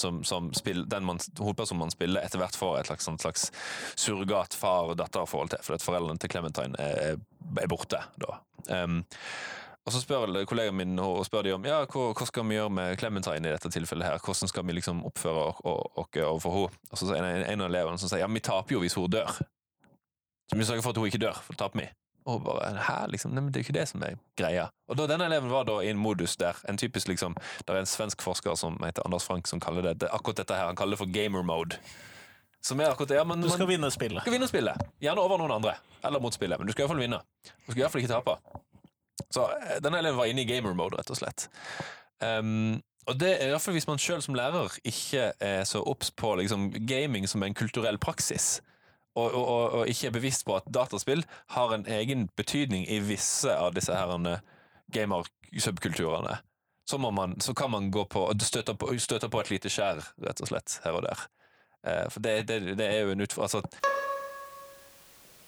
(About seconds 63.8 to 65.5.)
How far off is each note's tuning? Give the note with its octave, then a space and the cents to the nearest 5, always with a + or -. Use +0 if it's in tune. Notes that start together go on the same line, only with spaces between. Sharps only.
C#5 +0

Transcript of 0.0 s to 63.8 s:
som, som spiller, den man, hovedpersonen man spiller, etter hvert får et slags, sånn slags surrogat far- og datterforhold til, fordi foreldrene til Clementine er, er borte da. Um, og så spør kollegaen min og spør de om ja, hva, hva skal vi gjøre med Clementine i dette tilfellet. her? Hvordan skal vi liksom oppføre oss overfor henne? Og så er det en, en av elevene som sier ja, vi taper jo hvis hun dør. Så vi sørger for at hun ikke dør, for da taper vi. Og hun bare hæ, liksom? Nei, men det er jo ikke det som er greia. Og da, Denne eleven var da i en modus der en typisk liksom, Det er en svensk forsker som heter Anders Frank som kaller det, det akkurat dette her, han kaller det for gamer mode. Som er akkurat det, ja, men Du skal man- vinne spillet. skal vinne spillet. Gjerne over noen andre. Eller mot spillet, men du skal iallfall vinne. Du skal iallfall ikke tape. Så eh, denne eleven var inne i gamer-mode, rett og slett. Um, og det er iallfall hvis man sjøl som lærer ikke er så obs på liksom, gaming som en kulturell praksis. Og, og, og, ikke er bevisst på at dataspill har en egen betydning i visse av disse herrene gamer-subkulturene. Så, man, så kan man gå på støte på, støte på et lite skjær, rett og slett, her og der. Eh, For det, det, det er jo en utfordring altså,